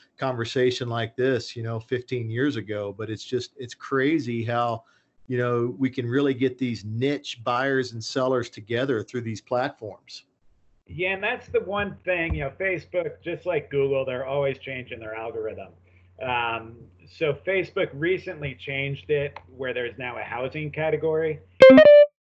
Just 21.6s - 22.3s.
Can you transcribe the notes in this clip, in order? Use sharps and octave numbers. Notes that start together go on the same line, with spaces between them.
C5
C4
D#5
D5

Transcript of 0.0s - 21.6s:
conversation like this, you know, 15 years ago? But it's just it's crazy how you know we can really get these niche buyers and sellers together through these platforms. Yeah, and that's the one thing, you know, Facebook, just like Google, they're always changing their algorithm. Um, so Facebook recently changed it where there's now a housing category.